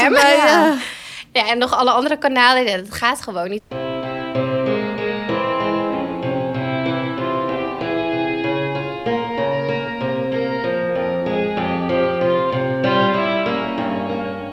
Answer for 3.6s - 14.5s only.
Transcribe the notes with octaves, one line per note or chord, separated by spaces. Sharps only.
C3 E4
C3 E4
C3 C4
G#3 A#3
G#3 A#3
E3 C4
G#3
F2 C#4
C3 C#4
C3 E4
E3
C3 F4
E2 G4
E3 G#4
C3
C#3
F4
A#3 A#4
C#3
A#3
C3
A#3 A#4
F3
F2 A#4
G#3 G#4
F2 G4
F3 G4
C3 F4
C3
G3 F4
G3 E4
A#3 C#4
G2
A#3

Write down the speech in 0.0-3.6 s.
erbij, Ja. ja. Ja, en nog alle andere kanalen. Ja, dat gaat gewoon niet.